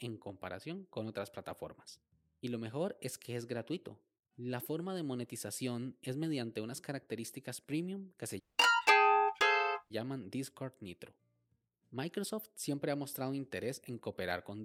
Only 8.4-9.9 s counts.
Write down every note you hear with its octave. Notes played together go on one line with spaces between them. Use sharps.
A#5 B5 F6
G#4 G5 A5
G#4 A4 C5 F5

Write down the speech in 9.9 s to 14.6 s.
llaman Discord Nitro. Microsoft siempre ha mostrado interés en cooperar con